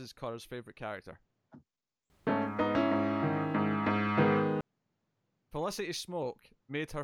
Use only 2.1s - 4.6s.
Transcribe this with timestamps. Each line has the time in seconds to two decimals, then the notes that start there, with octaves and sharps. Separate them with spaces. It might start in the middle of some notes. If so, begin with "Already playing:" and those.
2.27 G#2 A3 C#4
2.59 G#2 B3 D#4
2.75 C#4 E4
2.91 G#2
3.23 D#3
3.54 G#2
3.86 G#2
4.17 D#3 G#3 B3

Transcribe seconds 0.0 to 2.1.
is Connor's favorite character.